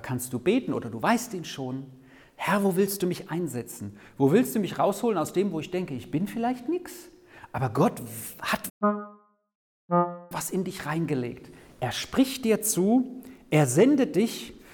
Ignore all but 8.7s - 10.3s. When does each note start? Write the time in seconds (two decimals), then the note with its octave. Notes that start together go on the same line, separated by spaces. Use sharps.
8.83 G#3
9.91 F3